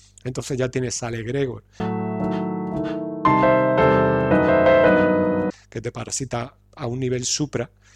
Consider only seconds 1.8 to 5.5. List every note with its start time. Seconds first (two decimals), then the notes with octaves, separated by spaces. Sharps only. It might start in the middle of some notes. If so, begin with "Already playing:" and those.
Already playing: A2 F#3 A3 E5
2.20 D#3 F#3 A3 E4
2.72 D#3 A3 E4
3.25 C3 D#3 G3 D#4 A5 C6
3.43 C5 E5
3.78 E2 C3 D#3 G3 A4 C5
4.31 F#2 D#3 F#3 A3 D#4 B4 D#5
4.48 C5 E5
4.66 C5 E5
4.84 G2 D#3 F#3 B3 D#4 B4 D#5